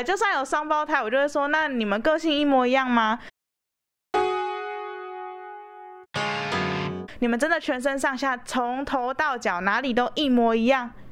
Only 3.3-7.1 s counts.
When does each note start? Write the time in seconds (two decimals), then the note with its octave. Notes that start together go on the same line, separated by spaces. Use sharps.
4.14 F#4 G#4
6.16 D3 G#3 F4 C#5 G#5
6.52 F#2 B3 E4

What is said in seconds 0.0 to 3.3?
就算有双胞胎，我就会说：那你们个性一模一样吗？